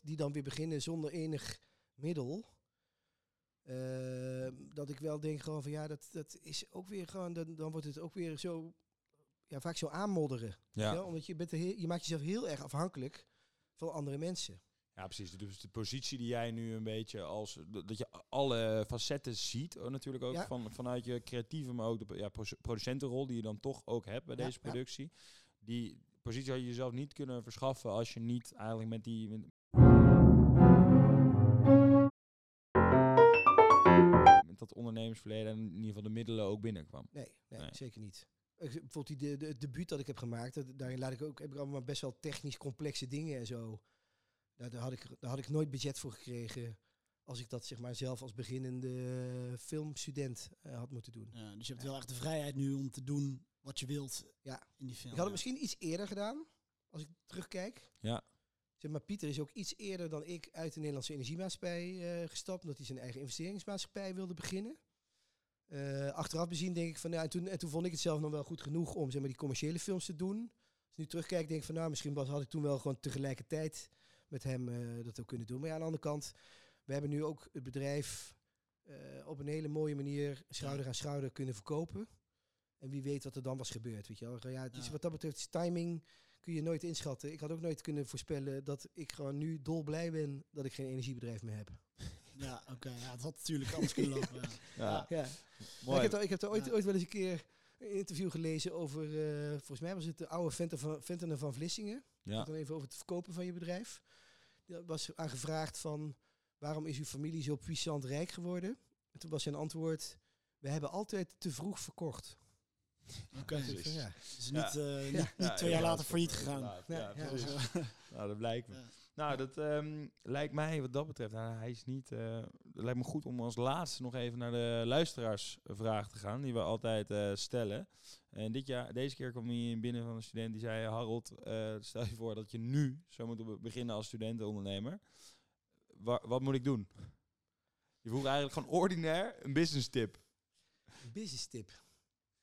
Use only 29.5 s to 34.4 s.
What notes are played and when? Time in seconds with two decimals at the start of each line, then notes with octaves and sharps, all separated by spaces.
29.77 F1 A#1 E2 F3 F#3 C#4
30.18 G#1 D2 B2
30.55 C2 C3 F3 F#3 B3
30.86 A2 C#3 C4
31.30 G#2 B2
31.64 C#4
32.75 F1
32.92 C3
33.17 A#4
33.34 E7
33.46 D6
33.58 A4
33.70 C#6
33.86 F2
33.97 F3
34.13 E1
34.26 G5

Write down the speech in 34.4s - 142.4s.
met dat ondernemersverleden en in ieder geval de middelen ook binnenkwam. Nee, nee, Nee. zeker niet. Ik- Bijvoorbeeld die de, de, het debuut dat ik heb gemaakt, dat, daarin laat ik ook, heb ik allemaal best wel technisch complexe dingen en zo. Daar, daar, had ik, daar had ik nooit budget voor gekregen als ik dat zeg maar zelf als beginnende filmstudent eh, had moeten doen. Ja, dus je hebt wel echt de vrijheid nu om te doen wat je wilt Ja. in die film. ik had het ja. misschien iets eerder gedaan, als ik terugkijk. Ja. Zeg maar, Pieter is ook iets eerder dan ik uit de Nederlandse Energiemaatschappij eh, gestapt, omdat hij zijn eigen investeringsmaatschappij wilde beginnen. Eh, achteraf bezien denk ik van, nou, en toen, en toen vond ik het zelf nog wel goed genoeg om zeg maar, die commerciële films te doen. Als ik nu terugkijk, denk ik van, nou, misschien was, had ik toen wel gewoon tegelijkertijd met hem eh, dat ook kunnen doen. Maar ja, aan de andere kant, we hebben nu ook het bedrijf eh, op een hele mooie manier schouder aan schouder kunnen verkopen. En wie weet wat er dan was gebeurd, weet je wel. Ja, het is, Ja. Wat dat betreft, is timing kun je nooit inschatten. Ik had ook nooit kunnen voorspellen dat ik gewoon nu dolblij ben dat ik geen energiebedrijf meer heb. Ja, oké. ja, het had natuurlijk anders kunnen lopen. Ja. Ja, Ja. mooi. ik heb, er- ik heb er ooit, Ja. ooit wel eens een keer een interview gelezen over, eh, volgens mij was het de oude Venten van, Ventenen van Vlissingen. Ja. Dan even over het verkopen van je bedrijf. Daar was aan gevraagd van, waarom is uw familie zo puissant rijk geworden? En toen was zijn antwoord, we hebben altijd te vroeg verkocht. Oké. Ja. Dus niet, eh, niet, twee jaar later failliet gegaan. Ja. Nou, dat lijkt me. Nou, dat ehm, lijkt mij wat dat betreft. Nou, hij is niet. eh, het lijkt me goed om als laatste nog even naar de luisteraarsvraag te gaan, die we altijd eh, stellen. En dit jaar, deze keer kwam hij binnen van een student die zei: Harold, stel je voor dat je nu zou moeten be- beginnen als studentenondernemer. Wa- wat moet ik doen? Je vroeg eigenlijk gewoon ordinair een business tip. Business tip.